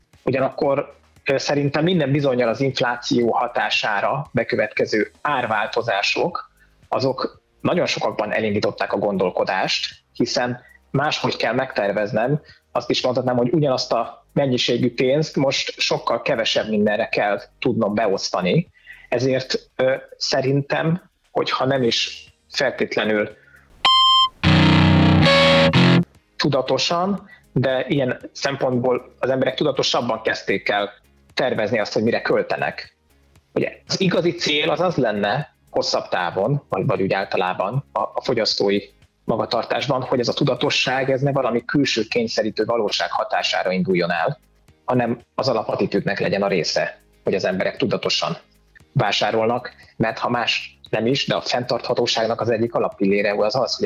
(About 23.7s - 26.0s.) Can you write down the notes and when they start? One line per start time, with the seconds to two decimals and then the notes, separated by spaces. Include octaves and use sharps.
23.86 C6
24.44 F#2 D#3
25.23 E2 C#5
25.75 C3 F3